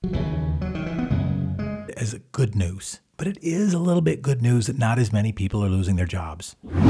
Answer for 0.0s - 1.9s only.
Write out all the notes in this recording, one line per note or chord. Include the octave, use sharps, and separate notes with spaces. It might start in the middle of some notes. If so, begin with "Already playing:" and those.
F#3
D#2 C#3 E3
F#3
D#3
E3
B3
F#2 C#3 G#3
G#3